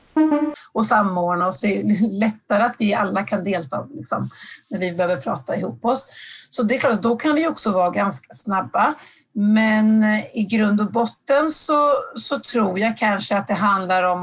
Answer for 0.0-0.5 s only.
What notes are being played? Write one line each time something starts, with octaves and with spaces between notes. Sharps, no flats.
D#4
D4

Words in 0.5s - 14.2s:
och samordna oss. Det är lättare att vi alla kan delta liksom, när vi behöver prata ihop oss. Så det är klart då kan vi också vara ganska snabba. Men eh, i grund och botten så, så tror jag kanske att det handlar om